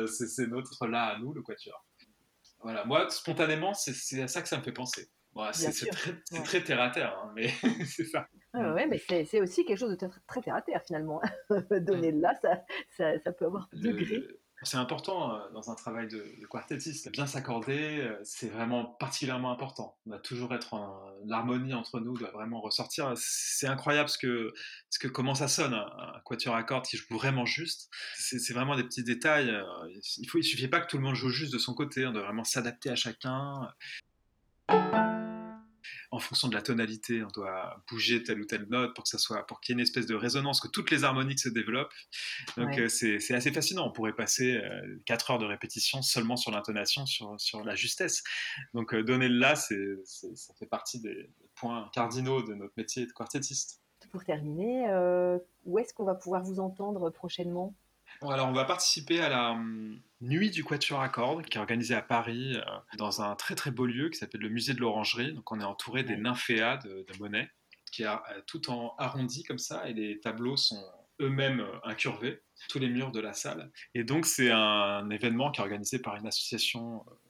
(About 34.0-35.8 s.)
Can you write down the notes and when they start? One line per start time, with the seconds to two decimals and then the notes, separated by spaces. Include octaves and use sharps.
34.69 D#3 F#3 A4 G#5
34.93 F3 A3 A5 F#6